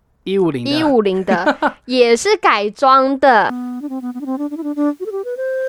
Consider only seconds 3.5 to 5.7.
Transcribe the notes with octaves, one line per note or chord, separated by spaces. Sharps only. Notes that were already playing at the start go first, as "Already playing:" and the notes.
Already playing: B3
D4
C4
B3
B3
D4
C4
D4
D4
E4
D4
D4
F#4
A4
G4
B4
C5